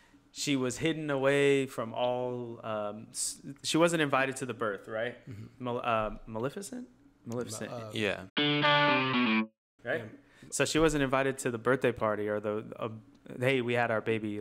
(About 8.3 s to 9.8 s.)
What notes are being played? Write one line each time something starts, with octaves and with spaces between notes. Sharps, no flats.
D3
D3 D4
C3
B2
A2